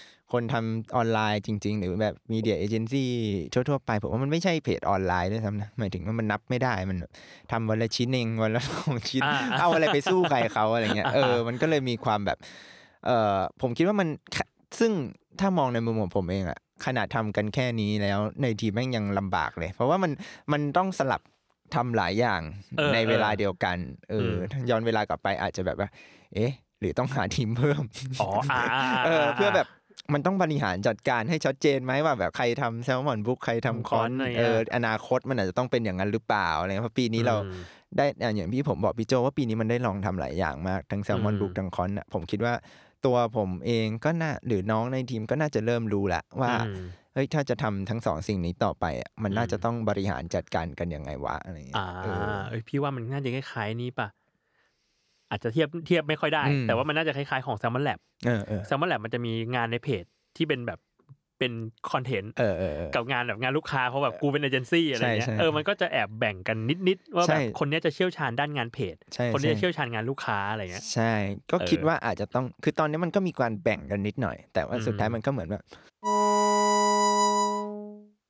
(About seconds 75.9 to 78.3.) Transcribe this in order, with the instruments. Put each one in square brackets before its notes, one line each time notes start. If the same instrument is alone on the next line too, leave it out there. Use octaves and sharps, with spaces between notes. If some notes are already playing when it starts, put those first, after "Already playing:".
[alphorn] G#3 [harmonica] B5